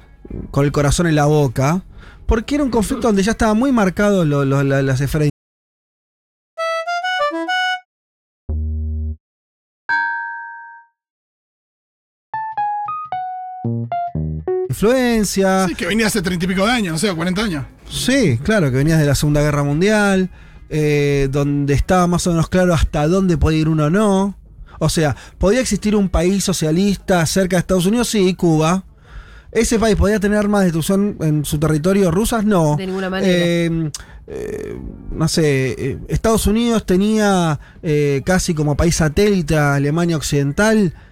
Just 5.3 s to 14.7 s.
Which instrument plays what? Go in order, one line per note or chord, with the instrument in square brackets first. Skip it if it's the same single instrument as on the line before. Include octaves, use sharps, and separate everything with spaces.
[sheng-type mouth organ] E5
F5
F#5
D5
E4
F#5
[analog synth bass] D#2
[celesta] A#5 G6 G#6
[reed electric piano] A5
G#5
D#6
F#5
A#2
F5
D#2
F#4